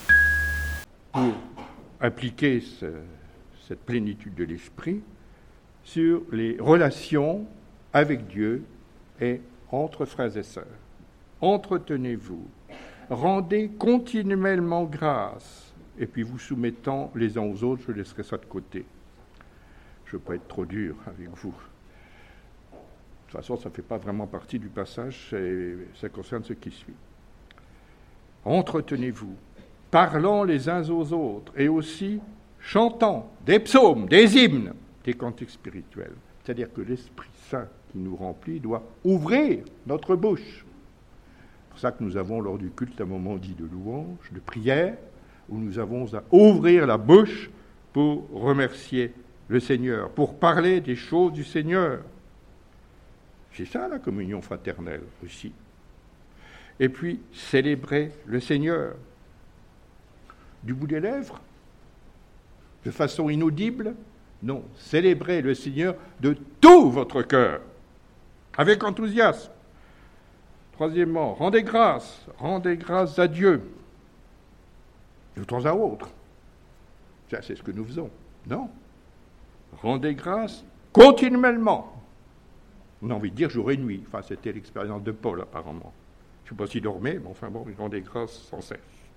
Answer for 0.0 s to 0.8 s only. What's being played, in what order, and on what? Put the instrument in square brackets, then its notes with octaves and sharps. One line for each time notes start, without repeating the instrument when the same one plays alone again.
[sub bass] D2 [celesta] G#6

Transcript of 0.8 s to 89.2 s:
pour appliquer cette plénitude de l'esprit sur les relations avec Dieu et entre frères et sœurs. Entretenez-vous rendez continuellement grâce, et puis vous soumettant les uns aux autres, je laisserai ça de côté. Je ne veux pas être trop dur avec vous. De toute façon, ça ne fait pas vraiment partie du passage, ça concerne ce qui suit. Entretenez-vous, parlant les uns aux autres, et aussi chantant des psaumes, des hymnes, des cantiques spirituels. C'est-à-dire que l'Esprit Saint qui nous remplit doit ouvrir notre bouche pour ça que nous avons lors du culte un moment dit de louange, de prière, où nous avons à ouvrir la bouche pour remercier le Seigneur, pour parler des choses du Seigneur. C'est ça la communion fraternelle aussi. Et puis célébrer le Seigneur du bout des lèvres, de façon inaudible, non, célébrer le Seigneur de tout votre cœur, avec enthousiasme. Troisièmement, rendez grâce, rendez grâce à Dieu, de temps à autre. Ça, c'est ce que nous faisons. Non. Rendez grâce continuellement. On a envie de dire jour et nuit. Enfin, c'était l'expérience de Paul, apparemment. Je ne sais pas s'il dormait, mais enfin bon, il grâce sans cesse.